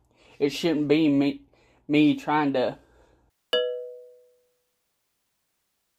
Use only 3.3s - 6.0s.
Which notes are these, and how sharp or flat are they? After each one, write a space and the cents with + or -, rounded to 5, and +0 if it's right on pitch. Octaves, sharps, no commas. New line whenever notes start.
B4 +0 D#5 +0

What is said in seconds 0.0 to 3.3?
It shouldn't be me me trying to